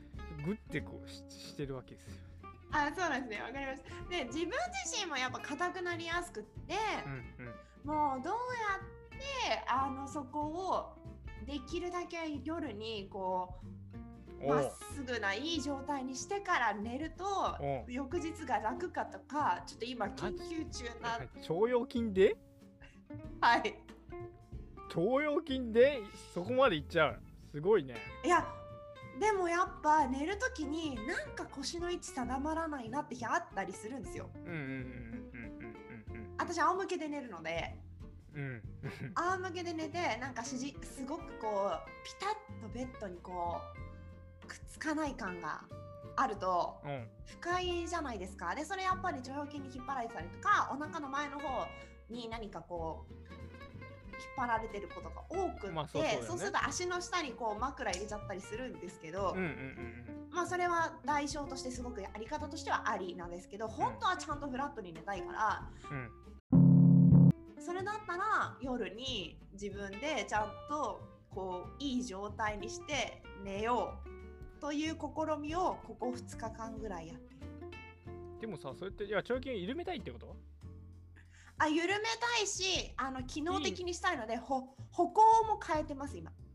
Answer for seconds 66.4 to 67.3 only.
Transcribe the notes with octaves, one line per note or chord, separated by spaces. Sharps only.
C#3 F3 C4
C#3 F3 C4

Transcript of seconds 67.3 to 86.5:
それだったら夜に自分でちゃんとこういい状態にして寝よ うという試みをここ2日間ぐらいやってる。うんでもさそれっていや腸筋を緩めたいってこと？あ緩めたいしあの機能的にしたいのでほ歩行も変えてます今。